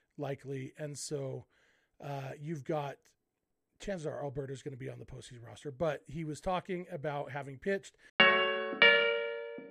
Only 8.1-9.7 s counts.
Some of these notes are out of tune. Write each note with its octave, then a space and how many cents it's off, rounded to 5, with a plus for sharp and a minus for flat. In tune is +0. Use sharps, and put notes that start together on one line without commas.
A3 +0 F#4 +20 C#5 +10
A#4 +0 D5 -35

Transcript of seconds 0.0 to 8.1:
likely. And so uh, you've got chances are Alberto's going to be on the postseason roster. But he was talking about having pitched.